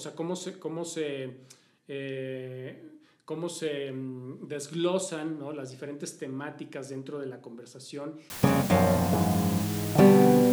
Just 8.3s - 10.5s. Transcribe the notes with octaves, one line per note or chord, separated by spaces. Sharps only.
F1 F2 C#3 G3 A#3
D#1 B1 F#2 F3 F5
G#2 E3 G#3
B2 D3 F3 G3 B3 C4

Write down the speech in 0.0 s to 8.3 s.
sea, cómo se... Cómo se eh, cómo se mm, desglosan ¿no? las diferentes temáticas dentro de la conversación,